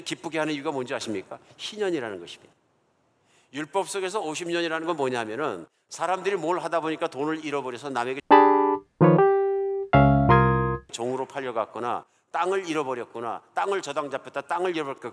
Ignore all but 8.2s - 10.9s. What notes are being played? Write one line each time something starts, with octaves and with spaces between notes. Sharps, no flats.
D4 G4 G#4 A5 B5 D6
D#3 F3 F4 B4 C#5
G4
C#2 C#4 E5 F5
C2 F4 A#4 C6 D#6 G#6